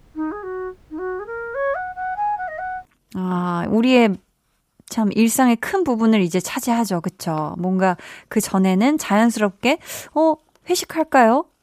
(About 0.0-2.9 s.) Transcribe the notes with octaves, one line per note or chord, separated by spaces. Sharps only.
D#4
G#4
F#4
D#4
F#4
G#4
A#4
C#5
F#5
F#5
G#5
F#5
D#5
F#5